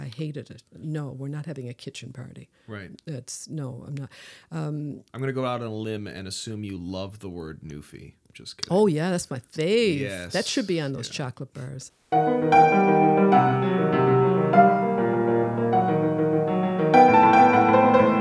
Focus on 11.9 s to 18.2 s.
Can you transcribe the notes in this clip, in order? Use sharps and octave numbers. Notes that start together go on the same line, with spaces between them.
D#3 F#5
B3
D#3
D#3 G5
G3
D#3
D#3
G3
C3 F#5
C3
F#3
D#3
C3
C3
F#3
D#3
G3 F5
G3
A#3
A#2
A#2
A#2
A#2
A#3
F#3 F#5
D#3
D#3
D#3
D#3
F#3
F#3
D#3
B3 G5
A2
A5
A2
G5
B3
A2 F#5
A2 C5
B3
A2 C5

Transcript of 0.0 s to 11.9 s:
I hated it. No we're not having a kitchen party. Right. that's no i'm not. I'm going to go out on a limb and assume you love the word Newfie. Just kidding. oh yeah that's my fave. Yes, that should be on those chocolate bars.